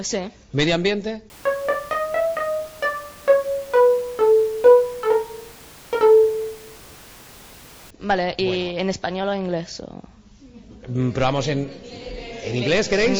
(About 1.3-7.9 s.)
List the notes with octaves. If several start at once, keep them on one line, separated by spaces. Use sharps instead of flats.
C#5
D5
D#5
E5
D#5
D5
C#5
B4
A4
B4
A4
A#4
A#4
A4